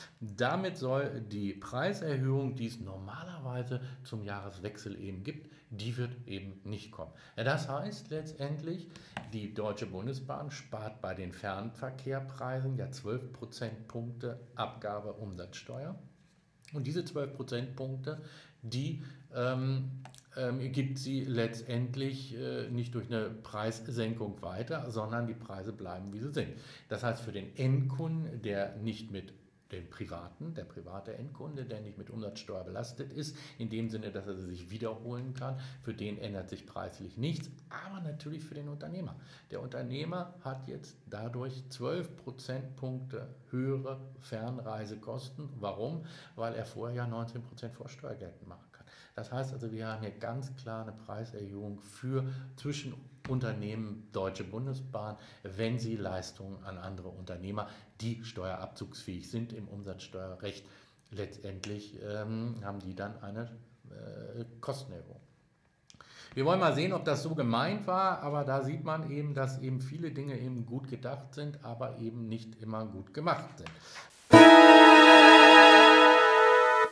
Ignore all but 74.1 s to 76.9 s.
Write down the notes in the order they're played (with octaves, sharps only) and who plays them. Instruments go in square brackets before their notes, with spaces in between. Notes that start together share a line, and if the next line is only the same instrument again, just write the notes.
[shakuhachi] D#4 [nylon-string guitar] E4 [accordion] A4 B4 D#5 [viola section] E5 G#5 A#5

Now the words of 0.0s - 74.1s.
Damit soll die Preiserhöhung, die es normalerweise zum Jahreswechsel eben gibt, die wird eben nicht kommen. Das heißt letztendlich, die Deutsche Bundesbahn spart bei den Fernverkehrpreisen ja 12 Prozentpunkte Abgabe Umsatzsteuer. Und diese 12 Prozentpunkte, die ähm, ähm, gibt sie letztendlich äh, nicht durch eine Preissenkung weiter, sondern die Preise bleiben, wie sie sind. Das heißt, für den Endkunden, der nicht mit den Privaten, der private Endkunde, der nicht mit Umsatzsteuer belastet ist, in dem Sinne, dass er sich wiederholen kann, für den ändert sich preislich nichts, aber natürlich für den Unternehmer. Der Unternehmer hat jetzt dadurch 12 Prozentpunkte höhere Fernreisekosten. Warum? Weil er vorher ja 19 Prozent Vorsteuer geltend machen kann. Das heißt also, wir haben hier ganz klar eine Preiserhöhung für zwischen Unternehmen Deutsche Bundesbahn, wenn sie Leistungen an andere Unternehmer, die steuerabzugsfähig sind im Umsatzsteuerrecht, letztendlich ähm, haben die dann eine äh, Kostenerhöhung. Wir wollen mal sehen, ob das so gemeint war, aber da sieht man eben, dass eben viele Dinge eben gut gedacht sind, aber eben nicht immer gut gemacht sind.